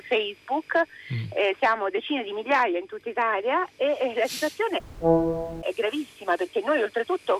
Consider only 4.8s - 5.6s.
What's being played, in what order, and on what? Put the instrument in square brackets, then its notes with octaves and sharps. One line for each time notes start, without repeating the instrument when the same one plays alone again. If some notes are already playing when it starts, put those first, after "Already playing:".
[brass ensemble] E3